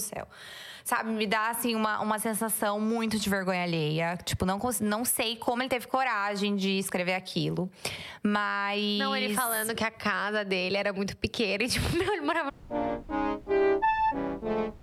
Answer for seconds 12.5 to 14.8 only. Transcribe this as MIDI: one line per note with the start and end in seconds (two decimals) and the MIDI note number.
12.71 12.95 39
12.71 12.95 46
12.71 12.95 49
12.71 12.95 58
12.71 12.95 62
13.09 13.33 56
13.09 13.33 61
13.09 13.33 63
13.47 13.75 56
13.47 13.75 62
13.47 13.75 64
13.47 13.75 67
13.83 14.11 81
14.12 14.34 47
14.12 14.34 52
14.12 14.34 55
14.12 14.34 61
14.43 14.66 50
14.43 14.66 53
14.43 14.66 56
14.43 14.66 57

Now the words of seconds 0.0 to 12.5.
céu. Sabe, me dá assim uma, uma sensação muito de vergonha alheia. Tipo, não, não sei como ele teve coragem de escrever aquilo. Mas. Não, ele falando que a casa dele era muito pequena e, tipo, meu, ele morava